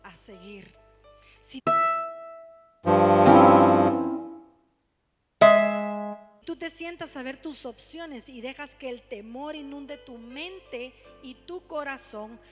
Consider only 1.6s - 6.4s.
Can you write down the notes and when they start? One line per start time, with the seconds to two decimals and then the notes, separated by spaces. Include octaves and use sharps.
1.67 E5
2.86 G2 F3
3.26 C4 C#4 E4
5.41 G#3 E5